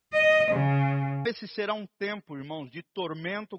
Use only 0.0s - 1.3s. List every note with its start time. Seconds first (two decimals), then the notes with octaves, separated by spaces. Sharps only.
0.13 D#5
0.52 C#3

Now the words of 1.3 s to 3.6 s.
esse será um tempo, irmãos, de tormento